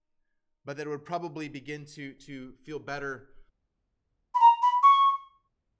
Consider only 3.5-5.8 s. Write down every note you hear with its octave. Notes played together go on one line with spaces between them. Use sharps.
B5
A#5
B5
C#6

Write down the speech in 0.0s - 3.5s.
But that it would probably begin to, to feel better